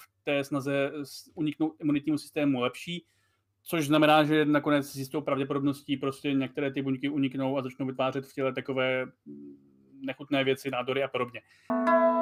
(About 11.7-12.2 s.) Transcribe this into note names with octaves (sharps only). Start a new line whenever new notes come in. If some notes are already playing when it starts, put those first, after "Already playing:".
Already playing: A3 B3
E4